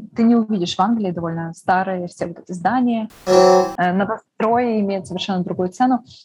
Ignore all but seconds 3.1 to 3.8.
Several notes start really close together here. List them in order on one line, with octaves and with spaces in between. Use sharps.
F#3 E3 C4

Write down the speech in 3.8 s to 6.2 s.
Э, новострой имеет совершенно другую цену.